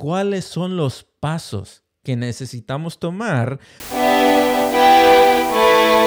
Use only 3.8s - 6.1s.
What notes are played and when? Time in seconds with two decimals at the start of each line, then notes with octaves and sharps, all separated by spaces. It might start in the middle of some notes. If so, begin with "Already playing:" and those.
3.93 B3 D4 G4 E5
4.72 B3 E4 G4 B4 G5
5.52 A3 E4 B4